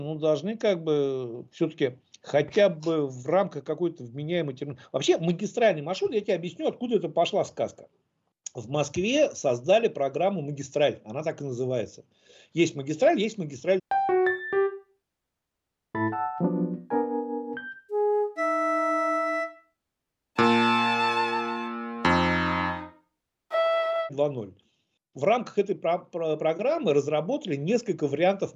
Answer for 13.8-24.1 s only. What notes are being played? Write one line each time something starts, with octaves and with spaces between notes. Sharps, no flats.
G5
F#4
A6
G4
A2 E4 A4 B5 A6
F#5 A5 E6
F3 F#3 B3 D4
B3 D4 A#4 G#5
G6
G#4
D#4 E5
A#2 A5
F2 D#4
E5